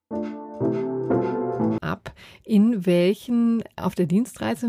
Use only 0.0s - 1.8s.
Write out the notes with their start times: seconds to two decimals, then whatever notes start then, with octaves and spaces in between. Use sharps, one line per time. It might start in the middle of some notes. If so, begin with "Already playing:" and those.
0.11 A3 D4 F4
0.60 C3 E3 A3 E4
1.10 B2 G3 C4 F4 A4
1.59 A2 E3 A3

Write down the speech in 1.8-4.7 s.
ab, in welchen, auf der Dienstreise,